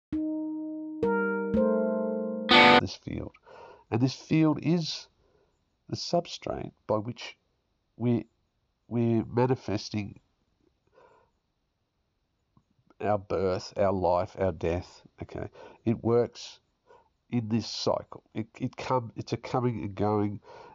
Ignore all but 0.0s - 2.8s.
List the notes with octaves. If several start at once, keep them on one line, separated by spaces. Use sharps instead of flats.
D#4
G3 A#4
A3 C5
B3 D4 F4